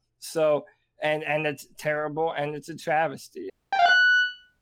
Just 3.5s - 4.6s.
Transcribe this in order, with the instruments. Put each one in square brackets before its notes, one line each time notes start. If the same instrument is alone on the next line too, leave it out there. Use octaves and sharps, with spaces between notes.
[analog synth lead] G5
F5
F#6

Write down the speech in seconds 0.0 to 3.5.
So, and and it's terrible and it's a travesty.